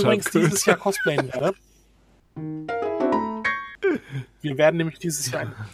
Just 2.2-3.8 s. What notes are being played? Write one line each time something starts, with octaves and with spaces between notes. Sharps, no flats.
D#3
A#4 F5
E4 G#4
C4 D4 E4 F#4
A3 A#5 B5
C#6 G6 G#6 A#6 C7 C#7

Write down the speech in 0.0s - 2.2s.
Ich übrigens dieses Jahr cosplayen werde.